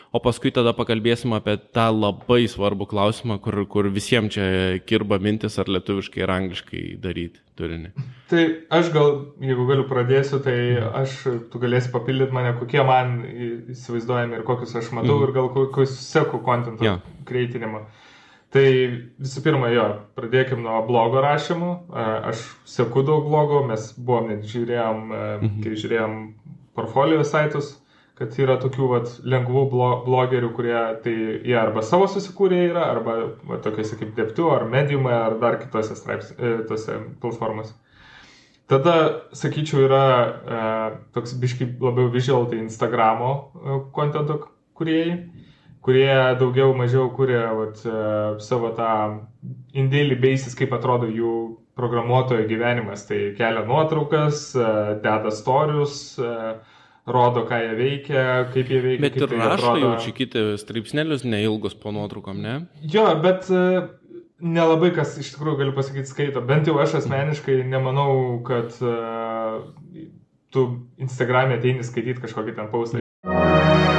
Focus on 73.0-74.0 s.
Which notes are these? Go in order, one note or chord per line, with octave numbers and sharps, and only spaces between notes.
E2 D#3 F#3 D#5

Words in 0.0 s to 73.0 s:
o paskui tada pakalbėsim apie tą labai svarbų klausimą, kur, kur visiems čia kirba mintis, ar lietuviškai ir angliškai daryti turinį. Tai aš gal, jeigu galiu pradėsiu, tai aš, tu galėsi papildyti mane, kokie man įsivaizduojami ir kokius aš matau mm. ir gal kokius seku kontento ja. kreitinimą. Tai visų pirma, jo, pradėkime nuo blogo rašymų. Aš seku daug blogų, mes buvom net žiūrėjom, mhm. kai žiūrėjom portfolio saitus, kad yra tokių vat, lengvų blogerių, kurie tai jie arba savo susikūrė yra, arba va, tokiuose kaip Deptu, ar Mediumai, ar dar kitose straips, e, tose platformose. Tada, sakyčiau, yra e, toks biškai labiau visual, tai Instagramo e, kontento kuriejai, kurie daugiau mažiau kuria vat, e, savo tą indėlį basis, kaip atrodo jų programuotojo gyvenimas. Tai kelia nuotraukas, e, deda storius, e, rodo, ką jie veikia, kaip jie veikia. Bet ir tai rašo atrodo... jau čia kiti straipsnelius, neilgus po nuotraukom, ne? Jo, bet e, nelabai kas iš tikrųjų galiu pasakyti skaito. Bent jau aš asmeniškai nemanau, kad uh, tu Instagram'e ateini skaityti kažkokį ten paustą.